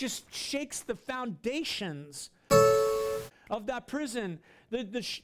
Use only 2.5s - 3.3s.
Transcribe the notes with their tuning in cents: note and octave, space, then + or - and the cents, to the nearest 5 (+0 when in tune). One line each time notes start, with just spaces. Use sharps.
A4 -10 C#5 +0